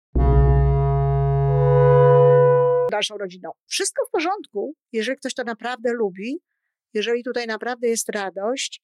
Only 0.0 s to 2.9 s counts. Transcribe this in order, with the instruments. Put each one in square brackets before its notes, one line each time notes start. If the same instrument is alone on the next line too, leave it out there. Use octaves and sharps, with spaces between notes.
[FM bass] B1 [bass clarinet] C#3
[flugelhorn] B4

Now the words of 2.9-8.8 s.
dalszą rodziną. Wszystko w porządku, jeżeli ktoś to naprawdę lubi, jeżeli tutaj naprawdę jest radość,